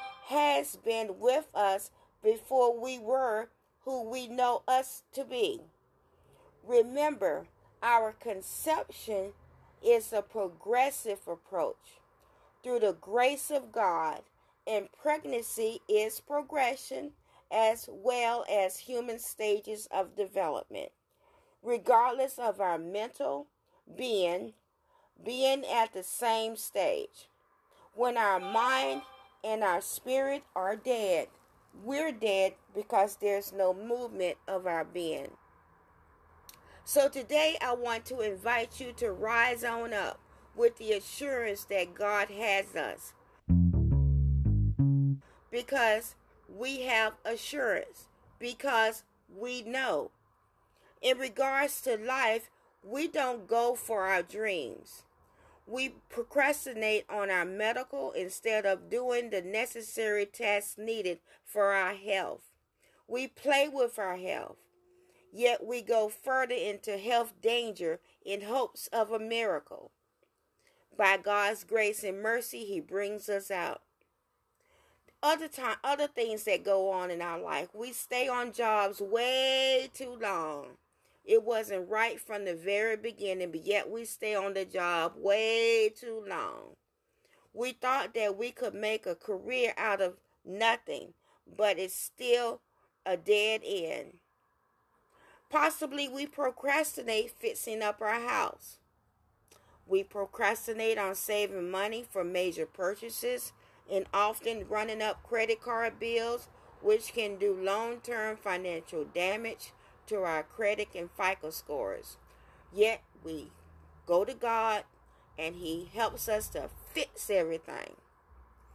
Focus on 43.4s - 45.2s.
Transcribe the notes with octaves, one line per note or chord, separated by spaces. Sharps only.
F2
D1
C#2
G#1
C#3